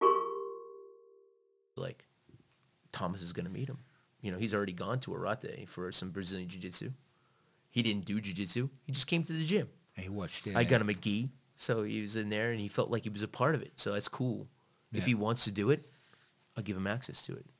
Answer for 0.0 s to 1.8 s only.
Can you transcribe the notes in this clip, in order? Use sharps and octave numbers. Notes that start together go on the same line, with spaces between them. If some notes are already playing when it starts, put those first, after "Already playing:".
F4 G4 G#4 A#4 C6 C#6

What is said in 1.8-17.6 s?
Like Thomas is gonna meet him. You know, he's already gone to Arate for some Brazilian jiu-jitsu. He didn't do jiu-jitsu. He just came to the gym. And he watched it. I got him a gi, so he was in there, and he felt like he was a part of it. So that's cool. If he wants to do it, I'll give him access to it.